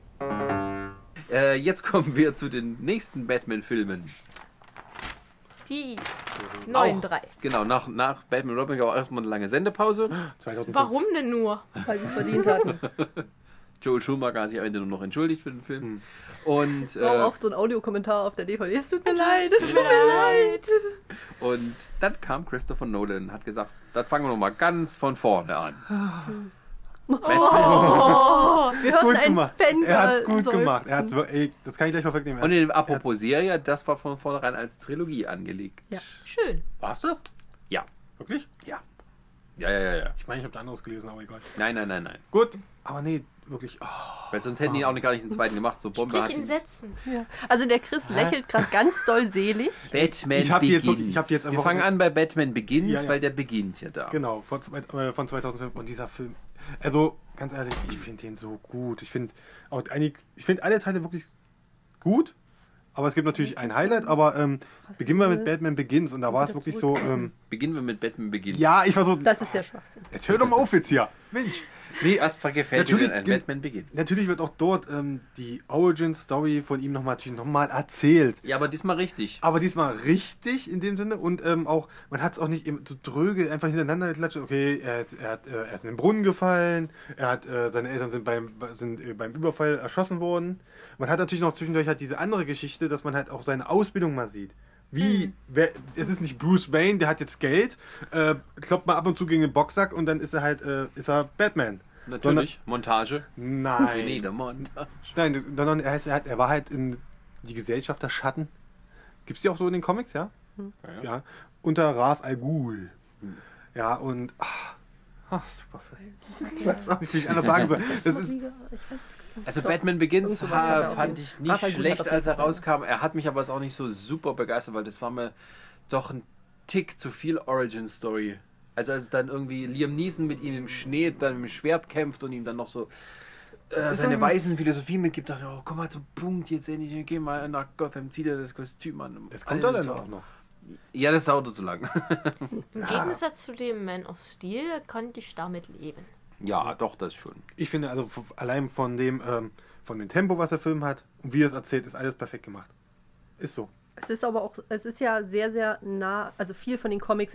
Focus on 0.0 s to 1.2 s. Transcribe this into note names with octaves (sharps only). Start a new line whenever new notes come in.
C#3
G#2
C#3
G2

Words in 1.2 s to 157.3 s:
Äh, jetzt kommen wir zu den nächsten Batman-Filmen. die neuen drei. Genau, nach, nach Batman Robin gab es erstmal eine lange Sendepause. 2005. Warum denn nur? Weil sie es verdient hatten. Joel Schumacher hat sich am Ende nur noch entschuldigt für den Film. Und, äh, Auch, auch so ein Audiokommentar auf der DVD. Es tut mir leid, es tut mir leid. und dann kam Christopher Nolan und hat gesagt, das fangen wir nochmal ganz von vorne an. Oh, Wir hörten einen gemacht. Fan Er hat's äh, gut seufzen. gemacht. Er hat's, ey, das kann ich gleich vorwegnehmen. und in, apropos Serie, das war von vornherein als Trilogie angelegt. Ja. schön. War's das? Ja. Wirklich? Ja. Ja, ja, ja, ja. Ich meine, ich habe da anderes gelesen, aber egal. Nein, nein, nein, nein. Gut. Aber nee, wirklich. Oh. Weil sonst hätten die auch nicht, gar nicht einen zweiten gemacht. So Bombe Sprich in ihn. Sätzen. Ja. Also der Chris lächelt gerade ganz doll selig. Batman Ich hab jetzt Begins. wirklich- ich hab jetzt Wir fangen an bei Batman Begins, Ja, ja. weil der beginnt ja da. Genau, von, äh, von 2005. Und dieser Film, also ganz ehrlich, ich finde den so gut. Ich finde auch einig, ich finde alle Teile wirklich gut. Aber es gibt natürlich ein Highlight, aber ähm, beginnen wir mit Batman Begins und da war es wirklich so, ähm, Beginnen wir mit Batman Begins. ja, ich war so, Das ist ja Schwachsinn. jetzt hör doch mal auf jetzt hier. Mensch. Nee, Was gefällt dir an Batman Begins? natürlich wird auch dort ähm, die Origin-Story von ihm nochmal noch mal erzählt. Ja, aber diesmal richtig. Aber diesmal richtig in dem Sinne und ähm, auch, man hat es auch nicht so dröge einfach hintereinander geklatscht. Okay, er ist, er, hat, äh, er ist in den Brunnen gefallen, er hat, äh, seine Eltern sind beim, sind äh, beim Überfall erschossen worden. Man hat natürlich noch zwischendurch halt diese andere Geschichte, dass man halt auch seine Ausbildung mal sieht. Wie, wer, es ist nicht Bruce Wayne, der hat jetzt Geld, äh, kloppt mal ab und zu gegen den Boxsack und dann ist er halt, äh, ist er Batman. Natürlich. Montage. Nein. Nee, der Montage. Nein, sondern er, heißt, er, hat, er war halt in die Gesellschaft der Schatten. Gibt's die auch so in den Comics, ja? Ja. Unter Ras Al Ghul. Ja, und ach, Ah, super Film. Ich weiß auch nicht, wie ich anders sagen soll. Das ist. Also. Batman Begins fand ich nicht schlecht, als er rauskam. Er hat mich aber auch nicht so super begeistert, weil das war mir doch ein Tick zu viel Origin Story. Also als dann irgendwie Liam Neeson mit ihm im Schnee dann mit dem Schwert kämpft und ihm dann noch so äh, seine weisen Philosophie mitgibt, dachte ich, oh, komm mal zum Punkt, jetzt endlich, geh mal nach Gotham, zieh dir das Kostüm an. das kommt doch dann auch noch. Ja, das dauert zu lang. Im Gegensatz zu dem Man of Steel konnte ich damit leben. ja, doch, das schon. Ich finde, also allein von dem, ähm, von dem Tempo, was der Film hat und wie er es erzählt, ist alles perfekt gemacht. Ist so. Es ist aber auch, es ist ja sehr, sehr nah, also viel von den Comics